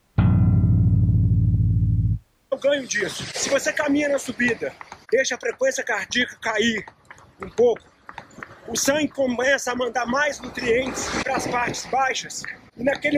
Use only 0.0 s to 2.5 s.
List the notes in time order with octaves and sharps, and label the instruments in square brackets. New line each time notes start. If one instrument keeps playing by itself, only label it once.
[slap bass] A1 F#2 B2 D#3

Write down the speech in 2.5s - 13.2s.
o ganho disso? Se você caminha na subida, deixa a frequência cardíaca cair um pouco, o sangue começa a mandar mais nutrientes para as partes baixas e naquele